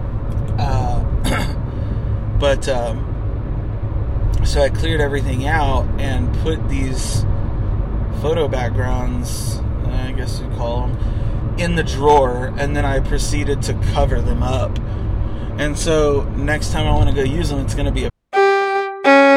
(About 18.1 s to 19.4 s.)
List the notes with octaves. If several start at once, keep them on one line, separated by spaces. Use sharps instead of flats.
G4
C#4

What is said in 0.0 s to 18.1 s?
Uh, but um, so I cleared everything out and put these photo backgrounds, I guess you'd call them, in the drawer, and then I proceeded to cover them up. And so next time I want to go use them, it's going to be a